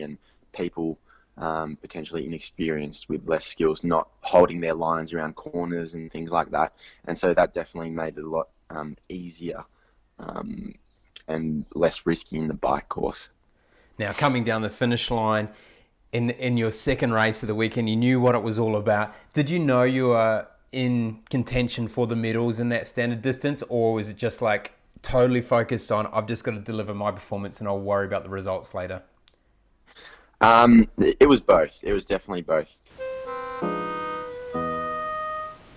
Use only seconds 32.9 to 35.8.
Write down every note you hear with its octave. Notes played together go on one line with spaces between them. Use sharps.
C5
C4 B4
F3 G#3 D4 D#4
E2 B3 D#5